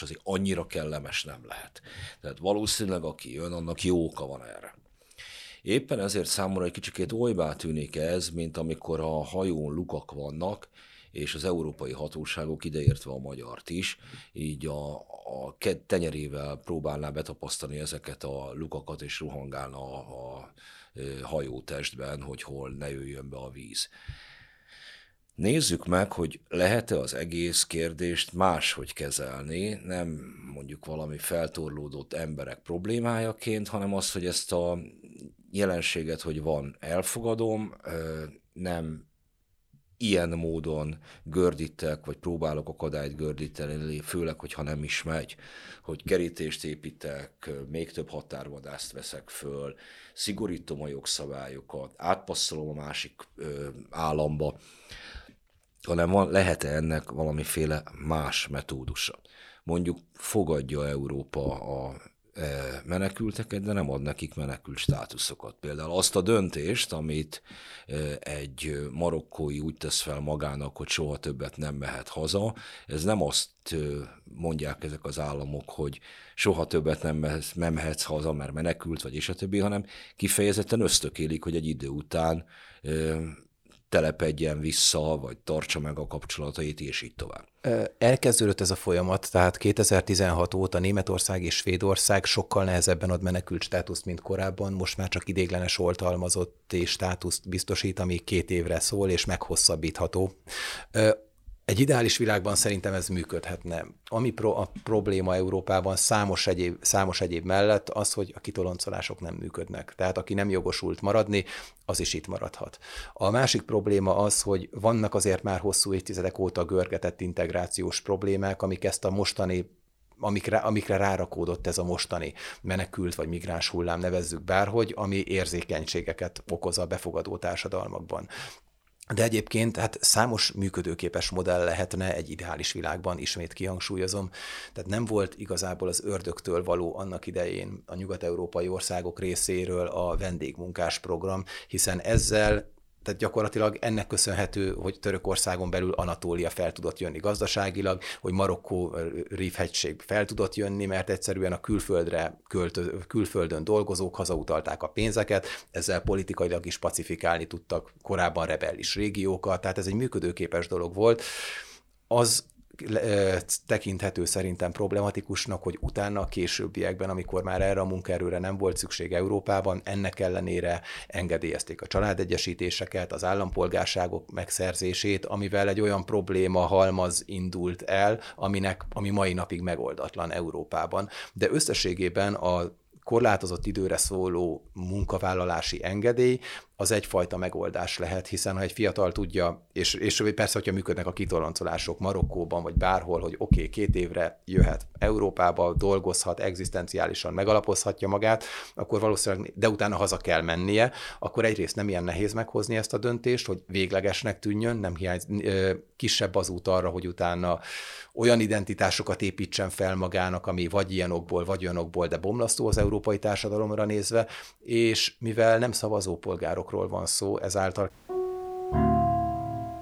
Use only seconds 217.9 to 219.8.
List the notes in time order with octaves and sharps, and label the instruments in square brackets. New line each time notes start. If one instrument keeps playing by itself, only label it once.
[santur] F#4
[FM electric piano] D2 A2 C3 [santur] E4 F5 C6